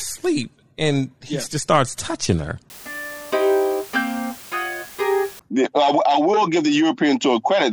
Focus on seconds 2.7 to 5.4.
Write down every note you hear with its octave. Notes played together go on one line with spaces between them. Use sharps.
D4
D#4 E4 G4 C5
A#3 C4 F5 G6
F4 C#5 D#5 F#5
G4 G#4 A#4